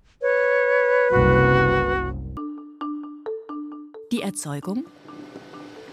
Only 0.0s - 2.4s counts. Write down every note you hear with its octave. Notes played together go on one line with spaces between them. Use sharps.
B4 C#5
F#1 C2 F#4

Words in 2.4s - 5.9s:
Die Erzeugung